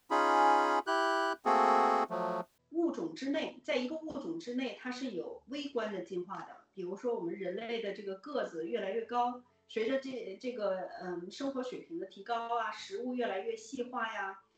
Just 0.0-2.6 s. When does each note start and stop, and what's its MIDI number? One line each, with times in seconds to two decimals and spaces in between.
0.11 0.79 61
0.11 0.79 63
0.11 0.79 65
0.11 0.79 68
0.11 0.79 83
0.87 1.33 64
0.87 1.33 67
0.87 1.33 90
0.87 1.33 91
1.45 2.04 57
1.45 2.04 58
1.45 2.04 60
1.45 2.04 66
1.45 2.04 68
1.45 2.04 69
2.10 2.41 53
2.10 2.41 54
2.10 2.41 57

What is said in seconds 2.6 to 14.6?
物种之内，在一个物种之内，它是有微观的进化的。比如说，我们人类的这个个子越来越高，随着这这个嗯生活水平的提高啊，食物越来越细化呀，